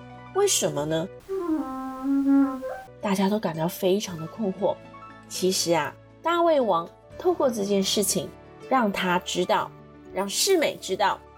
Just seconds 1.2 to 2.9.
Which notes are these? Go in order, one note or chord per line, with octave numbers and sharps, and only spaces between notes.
G4
F4
D#4
C4
C#4
C#4
C4
C5
G5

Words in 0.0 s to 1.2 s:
为什么呢？